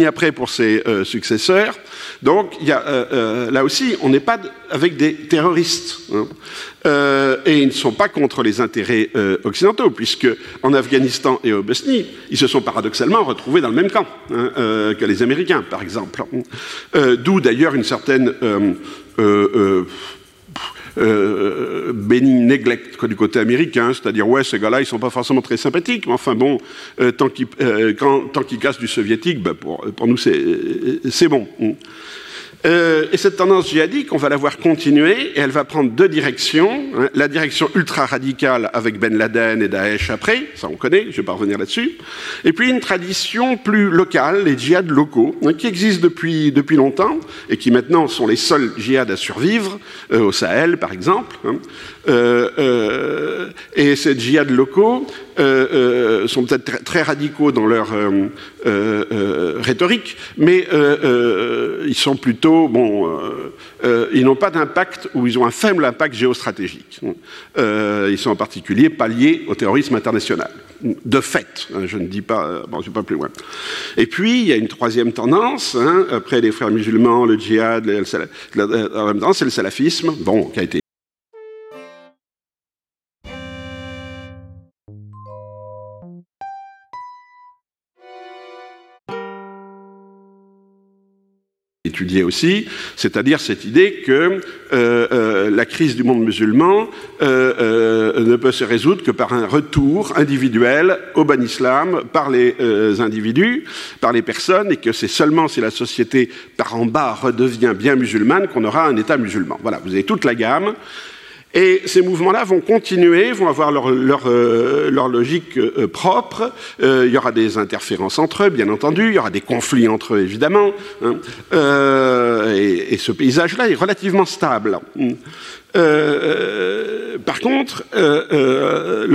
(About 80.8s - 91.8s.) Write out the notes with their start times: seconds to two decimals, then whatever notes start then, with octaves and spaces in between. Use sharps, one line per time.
81.35 A4
81.71 F3 C4 D5
83.24 E2 G2 C4 D5
84.88 G#2
85.13 C6
85.26 C5 D#5 B5
86.02 F3
86.41 G5
86.93 B5
88.00 F4 F#4 B4 D5 F#5
89.09 G3 A#4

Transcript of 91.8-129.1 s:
étudié aussi, c'est-à-dire cette idée que la crise du monde musulman ne peut se résoudre que par un retour individuel au bon islam par les individus, par les personnes, et que c'est seulement si la société par en bas redevient bien musulmane qu'on aura un État musulman. Voilà, vous avez toute la gamme. Et ces mouvements-là vont continuer, vont avoir leur, leur, leur logique propre. il y aura des interférences entre eux, bien entendu. Il y aura des conflits entre eux, évidemment. Hein. Et, et, ce paysage-là est relativement stable. par contre, le